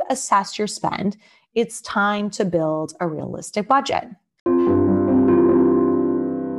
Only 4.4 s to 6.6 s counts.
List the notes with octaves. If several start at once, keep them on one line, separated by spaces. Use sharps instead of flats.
C4 F4
G2
G3
C4
E3 F4
C4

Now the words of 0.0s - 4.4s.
assessed your spend, it's time to build a realistic budget.